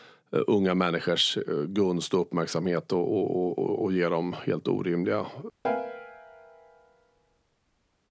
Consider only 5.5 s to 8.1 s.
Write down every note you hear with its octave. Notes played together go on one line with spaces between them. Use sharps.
A#4 B4 E5 F5 G5 G#5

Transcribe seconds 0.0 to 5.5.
unga människors gunst och uppmärksamhet och, och, och, och ge dem helt orimliga